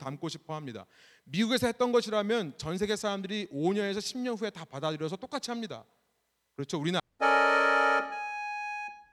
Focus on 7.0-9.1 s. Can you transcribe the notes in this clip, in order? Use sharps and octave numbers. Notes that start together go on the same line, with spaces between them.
C#4 A4 A#4 D5 D#5 G#5
G#5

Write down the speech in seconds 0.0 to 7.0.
닮고 싶어 합니다. 미국에서 했던 것이라면 전 세계 사람들이 5년에서 10년 후에 다 받아들여서 똑같이 합니다. 그렇죠. 우리는